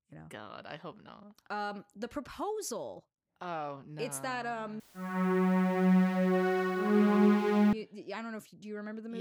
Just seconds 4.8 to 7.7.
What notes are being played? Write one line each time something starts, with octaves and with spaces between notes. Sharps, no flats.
F#3
F#4
G#3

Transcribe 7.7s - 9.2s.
I don't know if you, do you remember the movie.